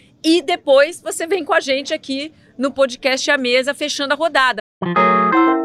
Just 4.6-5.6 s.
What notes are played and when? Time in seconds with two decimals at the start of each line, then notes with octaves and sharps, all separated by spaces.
4.82 F3 F#3
4.96 F#3 A3 G#4 A#4 C#5 A#5
5.32 E4 C5 F#5 E6
5.47 C#4 A#4 E5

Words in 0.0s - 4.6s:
e depois você vem com a gente aqui no podcast A Mesa fechando a rodada.